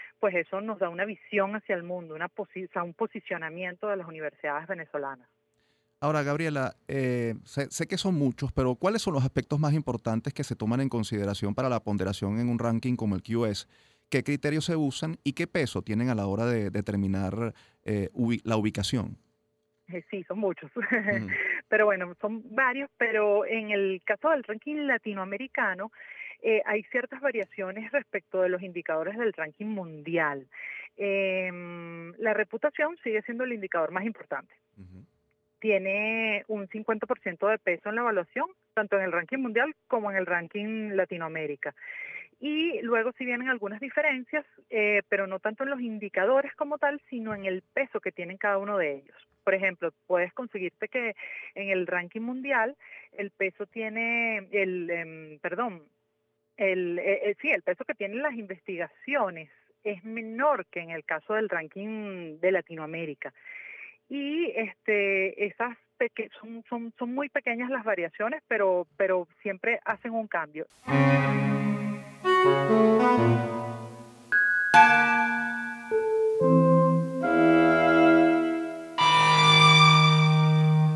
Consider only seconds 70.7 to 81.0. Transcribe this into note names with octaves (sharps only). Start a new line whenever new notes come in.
C#3 C4
G#3
F#4
C#3
A3
B3
A#2
F#6 G#6
A#3 A5 F#6 D7
A4
E3 C4 C5
E2 E4 F5
D#3 B5 D6